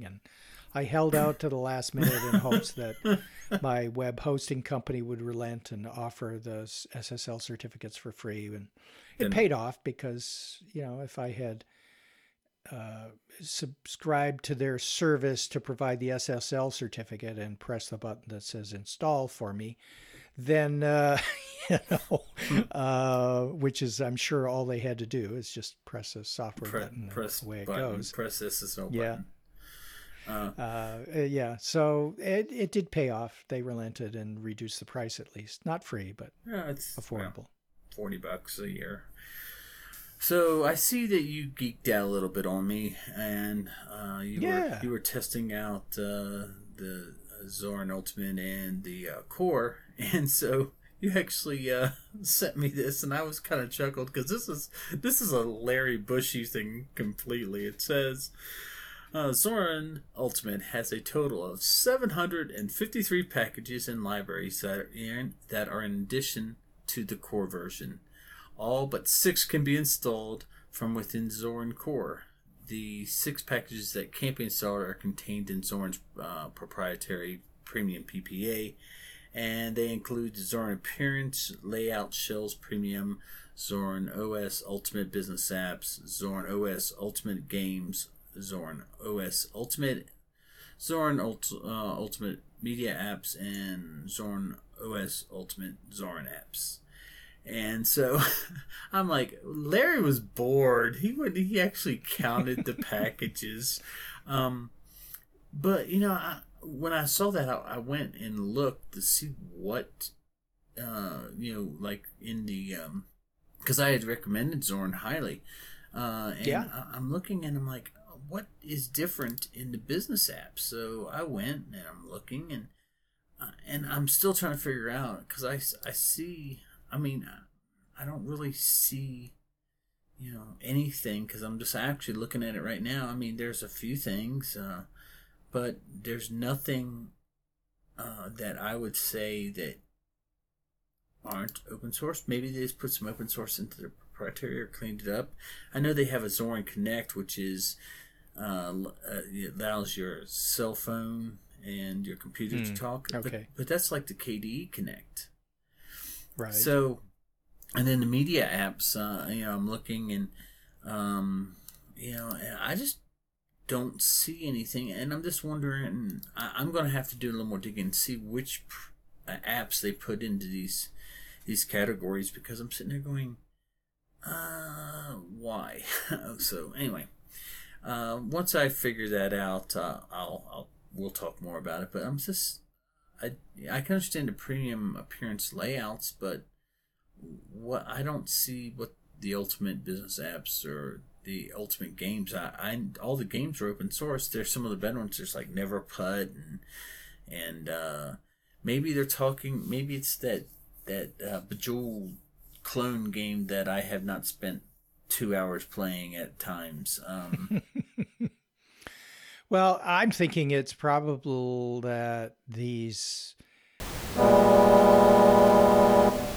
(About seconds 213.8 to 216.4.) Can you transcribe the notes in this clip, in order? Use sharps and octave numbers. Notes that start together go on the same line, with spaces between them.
A#2 G3 G#3 B3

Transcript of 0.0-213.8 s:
and I held out to the last minute in hopes that my web hosting company would relent and offer those SSL certificates for free, and it then, paid off because you know if I had uh, subscribe to their service to provide the SSL certificate and press the button that says install for me, then, uh, you know, uh, which is, I'm sure, all they had to do is just press a software Pre- button. Press the way it button, goes. Press SSL yeah. button. Uh, uh, yeah, so it, it did pay off. They relented and reduced the price at least. Not free, but yeah, it's affordable. Well, 40 bucks a year. So I see that you geeked out a little bit on me, and uh, you yeah. were you were testing out uh, the Zorin Ultimate and the uh, Core, and so you actually uh, sent me this, and I was kind of chuckled because this is this is a Larry Bussey thing completely. It says. Uh, Zorin Ultimate has a total of 753 packages and libraries that are in, that are in addition to the core version. All but six can be installed from within Zorin Core. The six packages that can't be installed are contained in Zorin's uh, proprietary premium PPA, and they include Zorin Appearance, Layout Shells Premium, Zorin OS Ultimate Business Apps, Zorin OS Ultimate Games, Zorin OS Ultimate, Zorin Ult- uh, Ultimate Media Apps, and Zorin OS Ultimate Zorin Apps. And so I'm like, Larry was bored. He would he actually counted the packages. Um, but you know, I, when I saw that, I, I, went and looked to see what, uh, you know, like in the, um, because I had recommended Zorin highly. Uh, and yeah. I, I'm looking and I'm like, what is different in the business app? So I went and I'm looking and, uh, and I'm still trying to figure out because I, I see I mean, I don't really see, you know, anything because I'm just actually looking at it right now. I mean, there's a few things, uh, but there's nothing uh, that I would say that aren't open source. Maybe they just put some open source into their proprietary or cleaned it up. I know they have a Zorin Connect, which is uh, uh allows your cell phone and your computer mm, to hmm. talk. Okay. But, but that's like the KDE Connect. Right. So, and then the media apps, uh, you know, I'm looking and, um, you know, I just don't see anything. And I'm just wondering, I, am going to have to do a little more digging and see which uh, apps they put into these, these categories because I'm sitting there going, uh, why? so anyway, uh, once I figure that out, uh, I'll, I'll, we'll talk more about it, but I'm just, I I can understand the premium appearance layouts, but what I don't see what the ultimate business apps or the ultimate games. I, I all the games are open source. There's some of the better ones. There's like Neverputt and and uh, maybe they're talking. Maybe it's that that uh, Bejeweled clone game that I have not spent two hours playing at times. Um, Well, I'm thinking it's probable that these